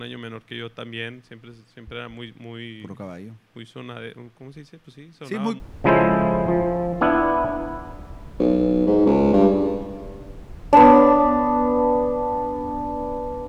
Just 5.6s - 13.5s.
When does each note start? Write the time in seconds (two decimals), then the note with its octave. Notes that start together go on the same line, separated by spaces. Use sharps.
5.84 C#3 F3 G#3 E4 A4 C5
6.48 F3
7.01 B3 D4 E4
8.40 B1
8.87 G#2
9.06 C#2
9.33 G2
10.73 B3 D4